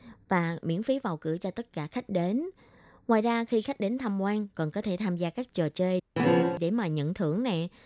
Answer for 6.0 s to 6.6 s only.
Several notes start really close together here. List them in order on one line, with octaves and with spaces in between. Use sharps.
E3 B3 C#3 F3